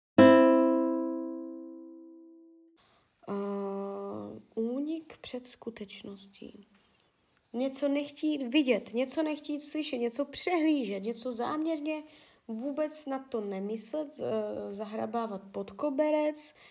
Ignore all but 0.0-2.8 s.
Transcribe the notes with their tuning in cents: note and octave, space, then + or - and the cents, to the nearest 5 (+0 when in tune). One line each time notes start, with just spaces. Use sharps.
C4 +0 E4 +0